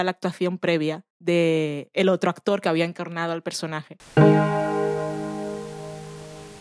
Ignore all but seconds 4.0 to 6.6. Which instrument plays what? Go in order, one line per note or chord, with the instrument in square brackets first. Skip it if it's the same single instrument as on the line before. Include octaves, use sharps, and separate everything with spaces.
[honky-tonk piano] D#3 G#3